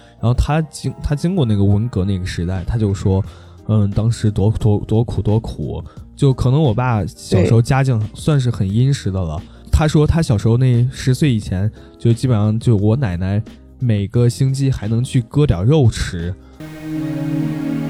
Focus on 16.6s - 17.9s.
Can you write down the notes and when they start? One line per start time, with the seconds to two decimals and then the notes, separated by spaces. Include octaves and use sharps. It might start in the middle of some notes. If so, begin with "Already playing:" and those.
Already playing: D#3 D#4
16.93 C#3 C#4
17.37 A#3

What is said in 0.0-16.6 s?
然后他经他经过那个文革那个时代，他就说，嗯，当时多多多苦多苦，就可能我爸小时候家境算是很殷实的了。他说他小时候那十岁以前，就基本上就我奶奶每个星期还能去割点肉吃，